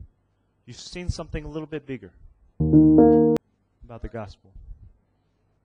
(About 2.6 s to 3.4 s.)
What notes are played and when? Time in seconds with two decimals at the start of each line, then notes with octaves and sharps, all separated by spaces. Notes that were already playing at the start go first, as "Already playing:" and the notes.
Already playing: D#2
2.73 D#3
2.98 A#3